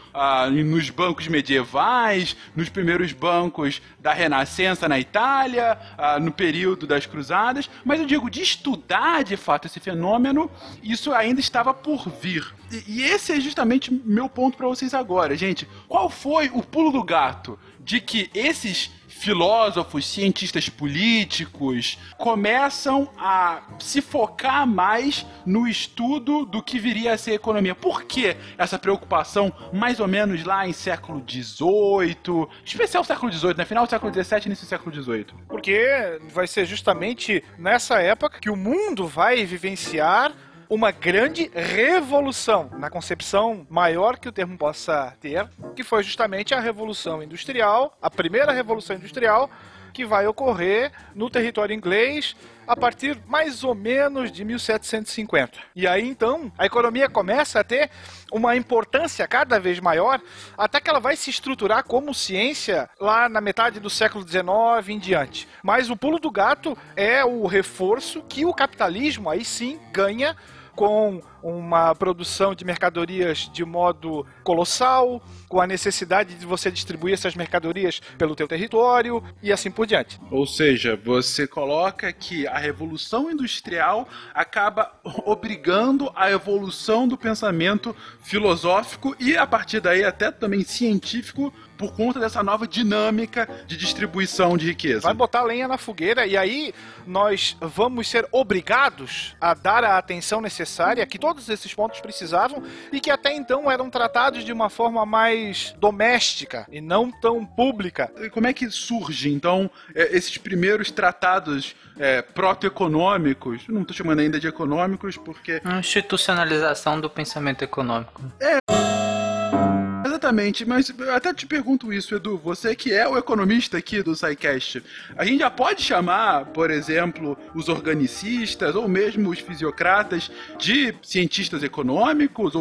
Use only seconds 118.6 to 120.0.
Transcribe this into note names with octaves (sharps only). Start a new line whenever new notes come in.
G#2 F#3 A#3 E5
G2